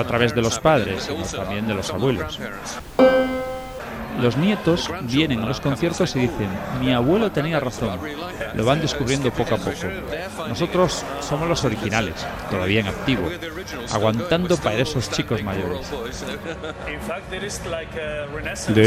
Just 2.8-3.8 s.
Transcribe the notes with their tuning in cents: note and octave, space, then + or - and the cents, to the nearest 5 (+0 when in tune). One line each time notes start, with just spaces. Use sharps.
C4 -20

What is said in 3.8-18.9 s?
Los nietos vienen a los conciertos y dicen, mi abuelo tenía razón. Lo van descubriendo poco a poco. Nosotros somos los originales, todavía en activo, aguantando para esos chicos mayores. De